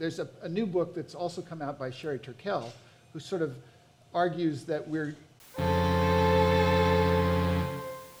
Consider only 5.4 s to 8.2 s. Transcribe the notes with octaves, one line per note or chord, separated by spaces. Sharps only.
F2 C#3 A4 C5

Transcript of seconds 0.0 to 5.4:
There's a, a new book that's also come out by Sherry Turkle, who sort of argues that we're